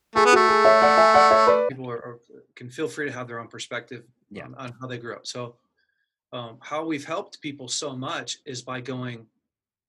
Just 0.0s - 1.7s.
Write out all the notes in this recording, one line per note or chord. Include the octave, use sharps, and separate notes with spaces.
A3 G#4
B3
A3 F#4
G#4
C#5 E5
D5 F#5
E5 G#5
D5 F#5
C#5 E5
B4 D5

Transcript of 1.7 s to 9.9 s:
people are, are, can feel free to have their own perspective yeah. on, on, how they grew up. So um, how we've helped people so much is by going.